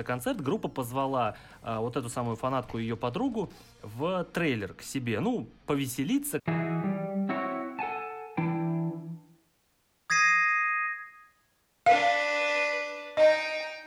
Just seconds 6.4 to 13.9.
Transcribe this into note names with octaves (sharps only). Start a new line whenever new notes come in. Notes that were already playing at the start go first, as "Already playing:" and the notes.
E3 D#4 E4 F#4 G#4
G3
C4 E4 F#4 C#5
A4 F#5 G#5 A5
E3 D4 E4 G5
D#6 G#6 A#6 C7 D#7
D4 B4 F5
D#4 D#5 G5